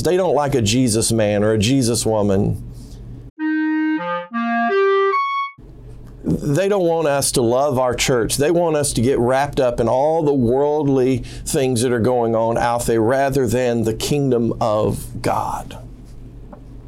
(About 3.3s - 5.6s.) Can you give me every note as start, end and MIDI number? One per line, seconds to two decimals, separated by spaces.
3.40 3.95 63
3.98 4.21 53
4.33 4.68 58
4.70 5.09 67
5.12 5.44 85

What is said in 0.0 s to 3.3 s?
They don't like a jesus man or a jesus woman.